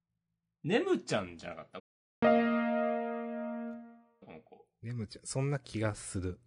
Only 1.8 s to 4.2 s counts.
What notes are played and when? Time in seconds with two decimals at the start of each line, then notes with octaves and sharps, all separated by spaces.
2.22 A#3 D#5 F5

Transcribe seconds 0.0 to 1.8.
ねむちゃんじゃなかった？